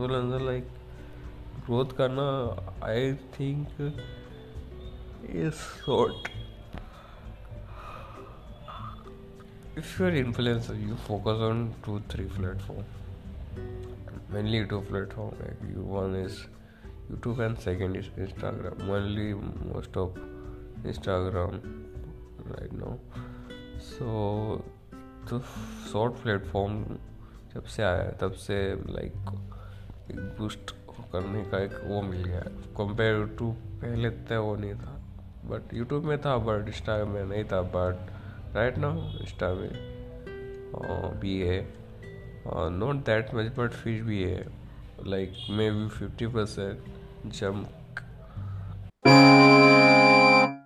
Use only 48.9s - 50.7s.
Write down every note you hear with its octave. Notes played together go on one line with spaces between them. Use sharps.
C#3 G#3 C4 D7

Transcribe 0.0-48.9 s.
विल अंदर लाइक ग्रोथ करना I think is short if your influence you focus on two three platform mainly two platform like you one is youtube and second is instagram mainly most of instagram right now so the short platform जब से आया तब से like एक boost करने का एक वो मिल गया है कंपेयर टू पहले तो वो नहीं था बट यूट्यूब में था बट इंस्टाग्राम में नहीं था but right now Istami uh, BA uh, not that much but fish BA like maybe 50% jump